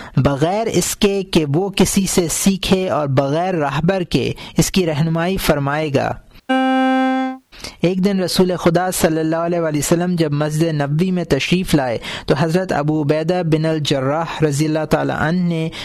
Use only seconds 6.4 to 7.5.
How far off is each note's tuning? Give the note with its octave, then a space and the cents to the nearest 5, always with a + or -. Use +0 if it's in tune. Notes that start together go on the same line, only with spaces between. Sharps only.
C4 +0